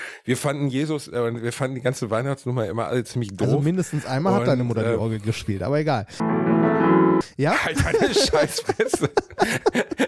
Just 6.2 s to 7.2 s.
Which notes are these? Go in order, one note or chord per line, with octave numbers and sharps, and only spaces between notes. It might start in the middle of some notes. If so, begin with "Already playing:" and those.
Already playing: A2 E3 A3
B1
A2 E3
G#1 A3
F#2 E3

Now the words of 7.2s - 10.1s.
Ja? Halt deine Scheißfresse.